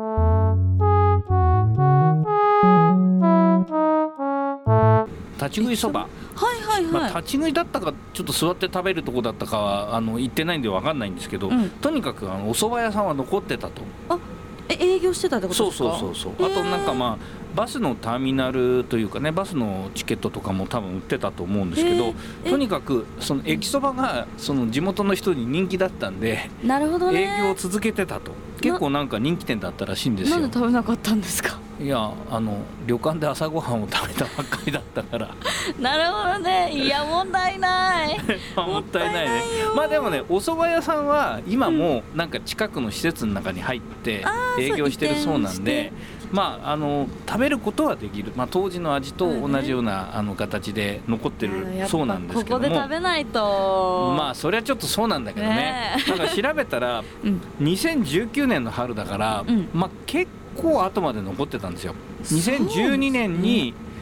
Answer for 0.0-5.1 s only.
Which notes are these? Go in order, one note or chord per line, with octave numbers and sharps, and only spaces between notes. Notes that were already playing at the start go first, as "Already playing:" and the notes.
Already playing: A3
E2
F#2
G#4
F#2 F#4
E2
G#2
A2
C#3 F#4
D#3
G#4
F#3
E3
F#3
E4
D#4
C#4
A2 A3
A2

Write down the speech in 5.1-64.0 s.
立ち食いそば、はいはいはい、まあ、立ち食いだったかちょっと座って食べるとこだったかはあの行ってないんで分かんないんですけど、うん。とにかくあのお蕎麦屋さんは残ってたと。え営業してたってことそうですか？そうそうそうあとなんかまあバスのターミナルというかねバスのチケットとかも多分売ってたと思うんですけどとにかくその駅そばがその地元の人に人気だったんであなるほどね。営業を続けてたと。結構なんか人気店だったらしいんですよ。なんで食べなかったんですか？いやあの旅館で朝ごはんを食べたばっかりだったから。なるほどね。いや問題ない。ま あもったいないねまあでもねお蕎麦屋さんは今もなんか近くの施設の中に入って営業してるそうなんでまああの食べることはできる、まあ、当時の味と同じようなあの形で残ってるそうなんですけども。ここで食べないと。まあそれはちょっとそうなんだけどね。ね。えなんか調べたらうん。2019年の春だから、うん。まあ結構後まで残ってたんですよ。そうですね。2012年に、